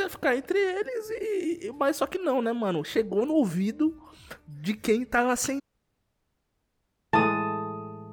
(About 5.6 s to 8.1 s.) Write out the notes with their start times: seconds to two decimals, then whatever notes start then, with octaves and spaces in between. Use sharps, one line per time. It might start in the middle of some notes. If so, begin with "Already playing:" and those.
7.13 A2 E3 G#3 A5 D#6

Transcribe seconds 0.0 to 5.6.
ia ficar entre eles e. Mas só que não, né, mano? Chegou no ouvido de quem tava sem